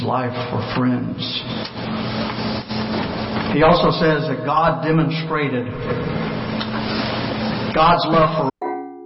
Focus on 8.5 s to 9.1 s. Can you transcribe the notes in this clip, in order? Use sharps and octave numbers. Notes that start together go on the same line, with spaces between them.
C#4 F4 G#4 F#5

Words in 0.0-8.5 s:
life for friends. He also says that God demonstrated God's love for